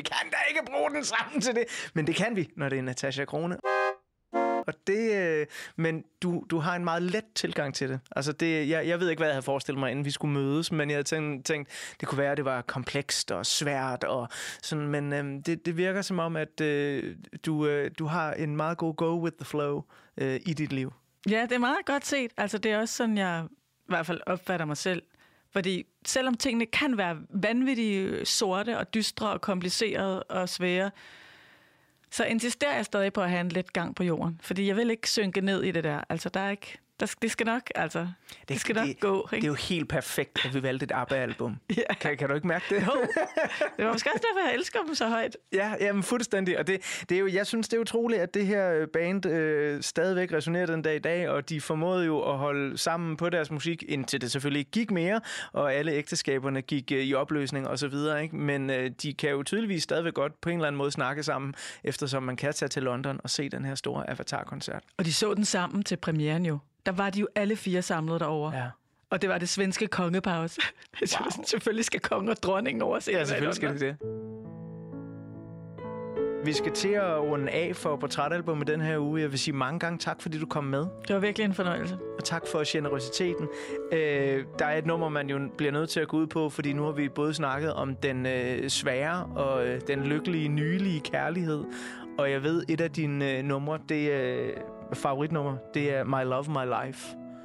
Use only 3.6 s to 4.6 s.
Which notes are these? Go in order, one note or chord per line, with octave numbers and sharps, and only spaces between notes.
G4 C5 D#5 G#5
A#3 C#4 F4